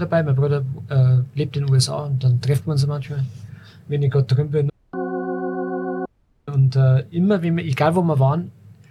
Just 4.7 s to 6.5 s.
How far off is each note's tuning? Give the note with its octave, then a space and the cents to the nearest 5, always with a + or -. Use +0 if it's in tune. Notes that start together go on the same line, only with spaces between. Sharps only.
F#3 -30 C4 +0 F#4 +0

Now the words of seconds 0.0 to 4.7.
dabei. Mein Bruder äh, lebt in den USA und dann treffen wir uns manchmal, wenn ich gerade drin bin.